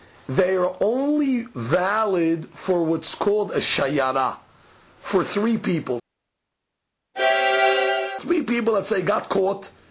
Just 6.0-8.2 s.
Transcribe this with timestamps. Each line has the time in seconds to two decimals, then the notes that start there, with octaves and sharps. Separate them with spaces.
7.19 G4 C5 C#5 E5 G5 F6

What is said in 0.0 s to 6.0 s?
they are only valid for what's called a shayara, for three people.